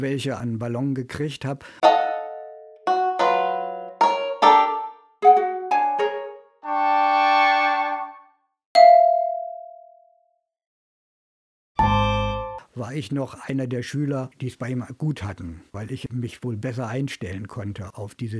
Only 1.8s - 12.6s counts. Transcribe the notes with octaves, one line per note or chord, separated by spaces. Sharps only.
A4 D#5 F5 F#5
F#4
F#3 F4 B4
A#4 C#5
D4 G4 A4 A#4
G#4 F#5 G5
F#4
D4 C#5 G#5 A5
G#4 A#4 C#5
D4 G5 A5 C#6
E5 F5
G#1 C5 A5 D6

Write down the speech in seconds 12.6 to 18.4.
war ich noch einer der Schüler, die es bei ihm gut hatten, weil ich mich wohl besser einstellen konnte auf diese